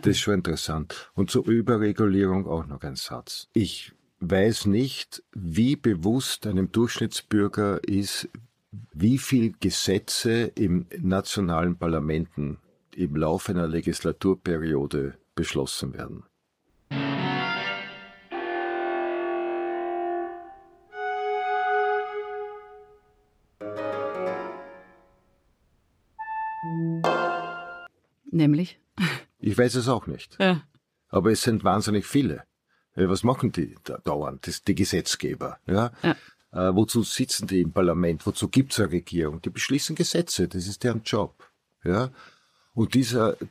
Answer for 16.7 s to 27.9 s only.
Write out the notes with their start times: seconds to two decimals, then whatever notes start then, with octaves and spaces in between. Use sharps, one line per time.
16.91 C#3 A3
17.18 F#3 B3
17.39 F5
17.56 G3
18.32 F4 G4
20.93 G#4 F#5
23.61 G#2
23.76 C#4 D#4 B4 D#5
23.92 A#3 C#4 G#4
24.14 F#3
24.26 E4 F4 A#4
26.18 A5
26.63 E3
27.04 F4 C5 F6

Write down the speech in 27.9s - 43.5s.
Nämlich? Ich weiß es auch nicht. Ja. Aber es sind wahnsinnig viele. Was machen die da dauernd? Das, die Gesetzgeber. Ja? ja. Äh, wozu sitzen die im Parlament? Wozu gibt's eine Regierung? Die beschließen Gesetze. Das ist deren Job. Ja? Und dieser,